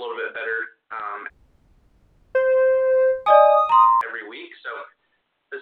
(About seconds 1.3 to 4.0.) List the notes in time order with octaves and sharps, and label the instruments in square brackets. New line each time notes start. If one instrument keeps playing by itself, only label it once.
[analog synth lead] C5
[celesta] D5 D#5 G#5 [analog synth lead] D#6
[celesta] A#5 C6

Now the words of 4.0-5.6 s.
every week. So this